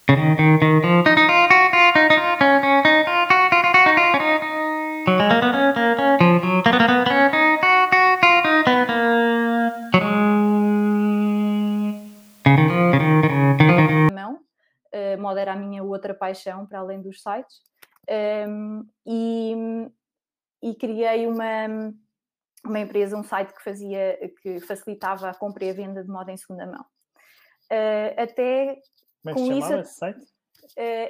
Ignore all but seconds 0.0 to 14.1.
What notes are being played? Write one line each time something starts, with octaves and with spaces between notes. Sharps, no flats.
C#3
D#3
D#3
D#3
F3
D#4
D#4
F4
F#4
F4
D#4
D#4
F4
C#4
C#4
D#4
F4
F#4
F4
F4
F#4
D#4
F4
C#4
D#4
D#4
F#3
G#3
A#3
B3
C#4
A#3
C#4
F3
F#3
A#3
B3
A#3
B3
B3
C#4
D#4
F#4
F#4
F4
D#4
B3
A#3
F#3
G#3
C#3
D#3
F3
C#3
D#3
D#3
C#3
D#3
F3
D#3
D#3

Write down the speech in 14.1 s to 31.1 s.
mão, Uh, moda era a minha outra paixão, para além dos sites. Um, ehm, e, e criei uma, uma empresa, um site que fazia, que facilitava a compra e a venda de moda em segunda mão. Uh, até Como é que com isso, esse site? Uh,